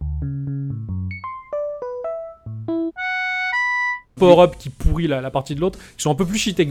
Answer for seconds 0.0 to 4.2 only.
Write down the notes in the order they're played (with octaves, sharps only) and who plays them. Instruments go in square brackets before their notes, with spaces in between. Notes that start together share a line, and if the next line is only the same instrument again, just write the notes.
[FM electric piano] D2
C#3
C#3
A2
F#2
C#7
C6
D5
B4
E5
A2
E4
[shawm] F#5
B5